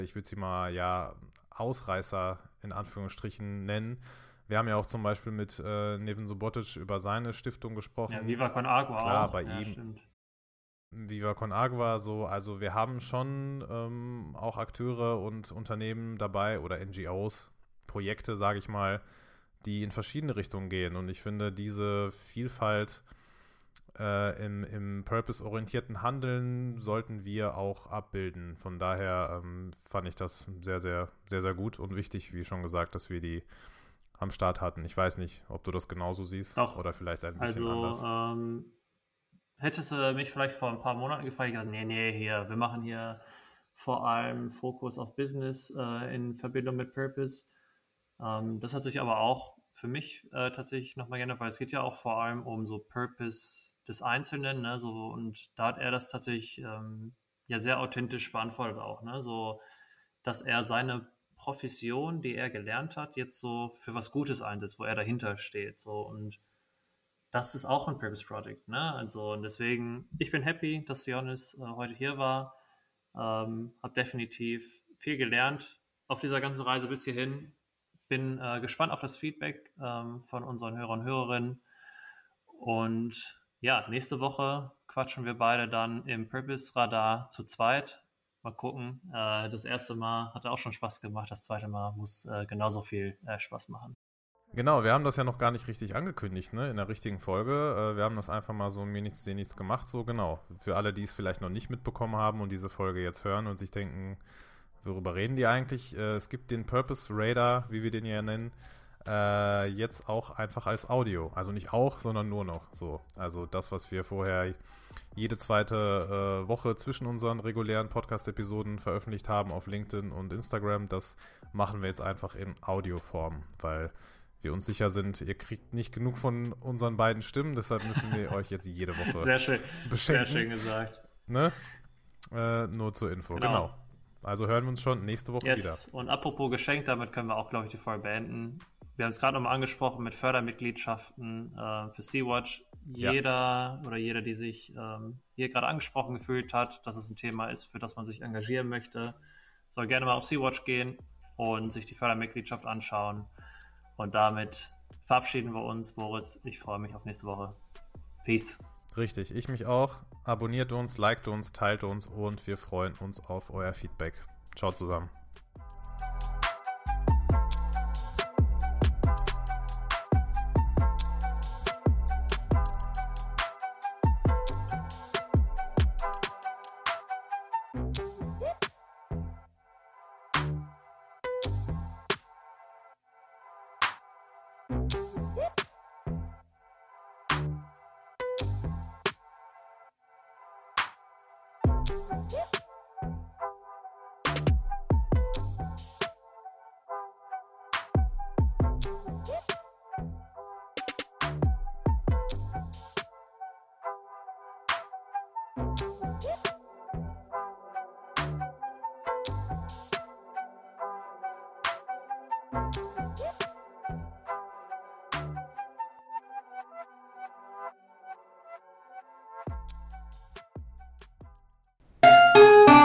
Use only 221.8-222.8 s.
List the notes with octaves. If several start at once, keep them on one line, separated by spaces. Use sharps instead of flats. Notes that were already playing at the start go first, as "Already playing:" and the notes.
F5
G#4
D4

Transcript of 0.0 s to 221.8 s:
ich würde sie mal ja Ausreißer in Anführungsstrichen nennen. Wir haben ja auch zum Beispiel mit äh, Neven Subotic über seine Stiftung gesprochen. Ja, Viva Con Agua Klar, auch. bei ja, ihm. Stimmt. Viva Con Agua, so, also wir haben schon ähm, auch Akteure und Unternehmen dabei oder NGOs, Projekte, sage ich mal, die in verschiedene Richtungen gehen. Und ich finde, diese Vielfalt äh, im, im purpose-orientierten Handeln sollten wir auch abbilden. Von daher ähm, fand ich das sehr, sehr, sehr, sehr gut und wichtig, wie schon gesagt, dass wir die am Start hatten. Ich weiß nicht, ob du das genauso siehst Doch. oder vielleicht ein bisschen Also, anders. ähm, hättest du mich vielleicht vor ein paar Monaten gefragt, ich gesagt, nee, nee, hier, wir machen hier vor allem Fokus auf Business äh, in Verbindung mit Purpose. Ähm, das hat sich aber auch für mich äh, tatsächlich nochmal geändert, weil es geht ja auch vor allem um so Purpose des Einzelnen, ne, so, und da hat er das tatsächlich ähm, ja sehr authentisch beantwortet auch, ne, so, dass er seine Profession, die er gelernt hat, jetzt so für was Gutes einsetzt, wo er dahinter steht, so, und das ist auch ein Purpose Project, ne? Also und deswegen, ich bin happy, dass Johannes äh, heute hier war. Ähm, hab definitiv viel gelernt auf dieser ganzen Reise bis hierhin. Bin äh, gespannt auf das Feedback ähm, von unseren Hörern und Hörerinnen. Und ja, nächste Woche quatschen wir beide dann im Purpose Radar zu zweit. Mal gucken. Äh, das erste Mal hat auch schon Spaß gemacht. Das zweite Mal muss äh, genauso viel äh, Spaß machen. Genau, wir haben das ja noch gar nicht richtig angekündigt, ne, in der richtigen Folge. Äh, wir haben das einfach mal so mir nichts, dir nichts gemacht, so genau. Für alle, die es vielleicht noch nicht mitbekommen haben und diese Folge jetzt hören und sich denken, worüber reden die eigentlich? Äh, es gibt den Purpose Radar, wie wir den ja nennen, äh, jetzt auch einfach als Audio. Also nicht auch, sondern nur noch so. Also das, was wir vorher jede zweite äh, Woche zwischen unseren regulären Podcast-Episoden veröffentlicht haben auf LinkedIn und Instagram, das machen wir jetzt einfach in Audioform, weil wir uns sicher sind, ihr kriegt nicht genug von unseren beiden Stimmen, deshalb müssen wir euch jetzt jede Woche Sehr schön, beschenken. sehr schön gesagt. Ne? Äh, nur zur Info, genau. Genau. Also hören wir uns schon nächste Woche wieder. Yes. Und apropos Geschenk, damit können wir auch, glaube ich, die Folge beenden. Wir haben es gerade nochmal angesprochen mit Fördermitgliedschaften äh, für Sea-Watch. Ja. Jeder oder jeder, die sich ähm, hier gerade angesprochen gefühlt hat, dass es ein Thema ist, für das man sich engagieren möchte, soll gerne mal auf Sea-Watch gehen und sich die Fördermitgliedschaft anschauen. Und damit verabschieden wir uns, Boris. Ich freue mich auf nächste Woche. Peace. Richtig, ich mich auch. Abonniert uns, liked uns, teilt uns und wir freuen uns auf euer Feedback. Ciao zusammen.